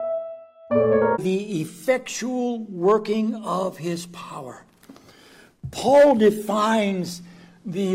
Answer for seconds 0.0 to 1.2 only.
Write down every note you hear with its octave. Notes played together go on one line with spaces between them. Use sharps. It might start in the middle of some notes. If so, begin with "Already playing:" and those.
Already playing: E5
A#2 A3 D5
C#5
C#5
A#4